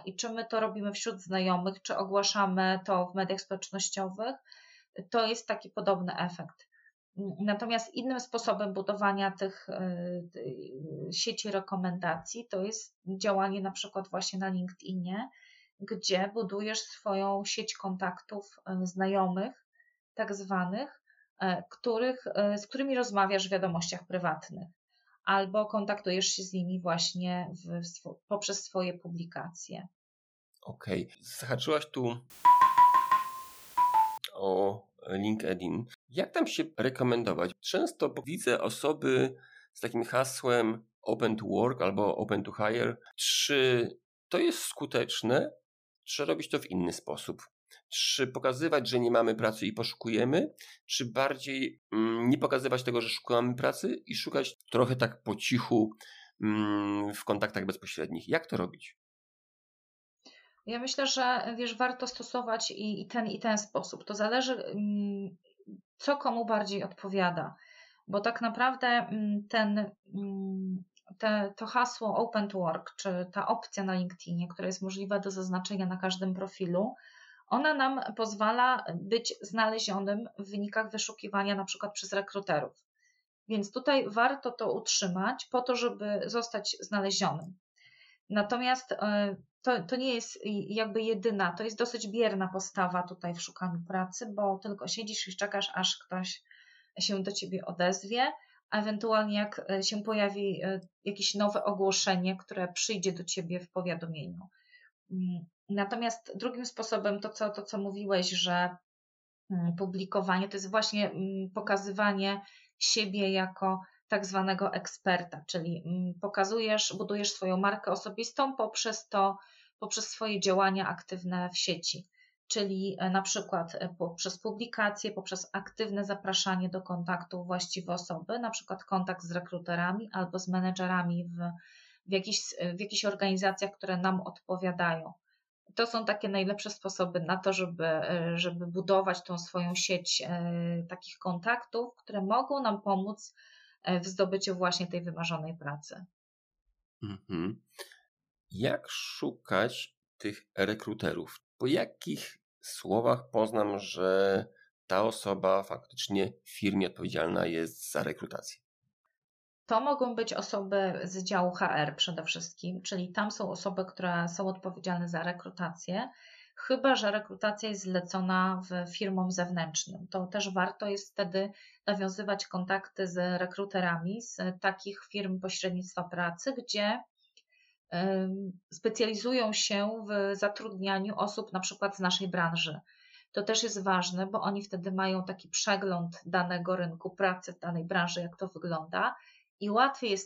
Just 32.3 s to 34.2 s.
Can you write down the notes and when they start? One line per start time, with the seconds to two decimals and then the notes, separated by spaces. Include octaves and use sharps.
32.45 B5
32.61 C6
32.78 B5
32.94 C6
33.12 C6
33.77 B5
33.94 A5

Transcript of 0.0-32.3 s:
I czy my to robimy wśród znajomych, czy ogłaszamy to w mediach społecznościowych, to jest taki podobny efekt. Natomiast innym sposobem budowania tych e, sieci rekomendacji to jest działanie na przykład właśnie na LinkedInie, gdzie budujesz swoją sieć kontaktów e, znajomych, tak zwanych, których, z którymi rozmawiasz w wiadomościach prywatnych albo kontaktujesz się z nimi właśnie w, poprzez swoje publikacje. Okej, okay. zahaczyłaś tu